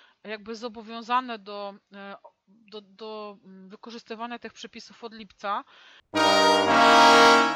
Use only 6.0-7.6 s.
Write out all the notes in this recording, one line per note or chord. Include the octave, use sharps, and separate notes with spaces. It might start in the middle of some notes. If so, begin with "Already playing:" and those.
G2 D#4 A#4
D#3 A#3 C#4 D#4 E4 A#4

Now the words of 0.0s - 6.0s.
jakby zobowiązane do, e, do, do wykorzystywania tych przepisów od lipca.